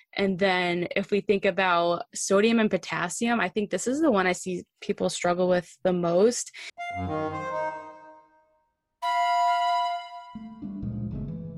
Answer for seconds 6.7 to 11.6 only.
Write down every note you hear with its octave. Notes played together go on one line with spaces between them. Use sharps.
F5
F#2
D#3
C5
D#4
F5 B5
A3
G3 A3 D4
C#2 A#2 F3 G#3
G1 C#3 G#3 A3
E3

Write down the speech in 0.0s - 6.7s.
And then if we think about sodium and potassium, I think this is the one I see people struggle with the most.